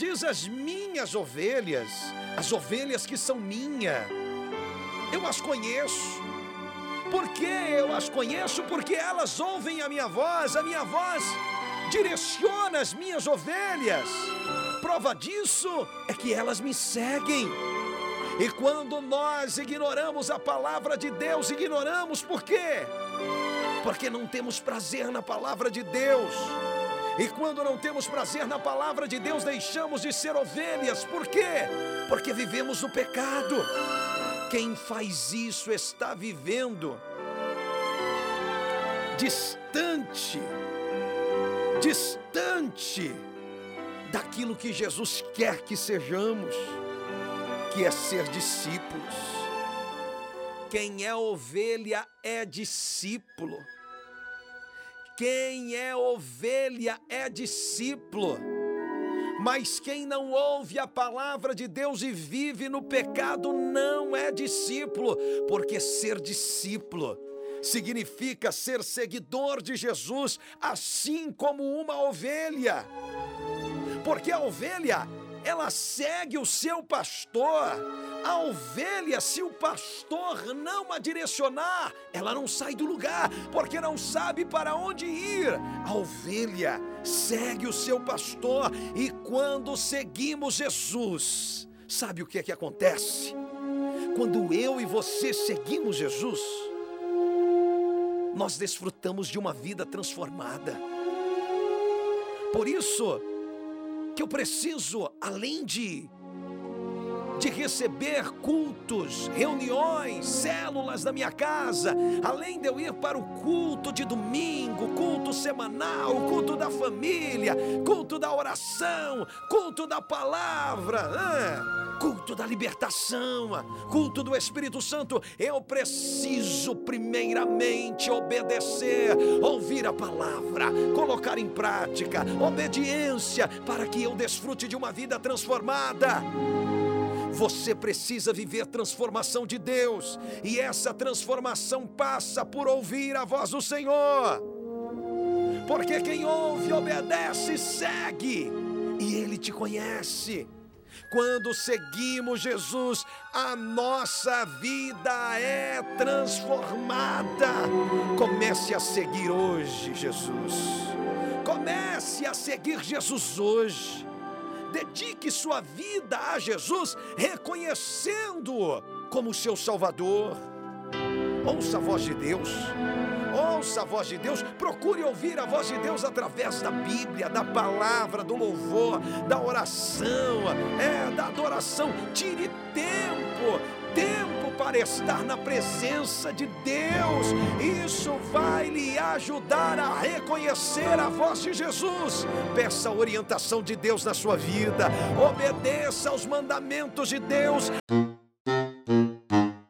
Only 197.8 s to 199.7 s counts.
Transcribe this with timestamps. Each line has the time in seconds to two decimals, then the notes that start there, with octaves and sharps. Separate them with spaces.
197.90 A#2
198.47 C3
198.88 A#2
199.31 G#2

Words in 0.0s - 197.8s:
diz as minhas ovelhas, as ovelhas que são minha, eu as conheço. Por que eu as conheço? Porque elas ouvem a minha voz, a minha voz direciona as minhas ovelhas. Prova disso é que elas me seguem. E quando nós ignoramos a palavra de Deus, ignoramos por quê? Porque não temos prazer na palavra de Deus. E quando não temos prazer na palavra de Deus, deixamos de ser ovelhas. Por quê? Porque vivemos no pecado. Quem faz isso está vivendo distante, distante daquilo que Jesus quer que sejamos que é ser discípulos. Quem é ovelha é discípulo. Quem é ovelha é discípulo. Mas quem não ouve a palavra de Deus e vive no pecado não é discípulo, porque ser discípulo significa ser seguidor de Jesus, assim como uma ovelha. Porque a ovelha ela segue o seu pastor. A ovelha, se o pastor não a direcionar, ela não sai do lugar, porque não sabe para onde ir. A ovelha segue o seu pastor, e quando seguimos Jesus, sabe o que é que acontece? Quando eu e você seguimos Jesus, nós desfrutamos de uma vida transformada. Por isso que eu preciso, além de de receber cultos, reuniões, células na minha casa, além de eu ir para o culto de domingo, culto semanal, culto da família, culto da oração, culto da palavra, culto da libertação, culto do Espírito Santo, eu preciso primeiramente obedecer, ouvir a palavra, colocar em prática, obediência, para que eu desfrute de uma vida transformada. Você precisa viver transformação de Deus, e essa transformação passa por ouvir a voz do Senhor. Porque quem ouve, obedece, segue, e Ele te conhece. Quando seguimos Jesus, a nossa vida é transformada. Comece a seguir hoje, Jesus. Comece a seguir Jesus hoje. Dedique sua vida a Jesus, reconhecendo-o como seu Salvador. Ouça a voz de Deus. Ouça a voz de Deus, procure ouvir a voz de Deus através da Bíblia, da palavra, do louvor, da oração, é, da adoração. Tire tempo, tempo para estar na presença de Deus. Isso vai lhe ajudar a reconhecer a voz de Jesus. Peça a orientação de Deus na sua vida. Obedeça aos mandamentos de Deus.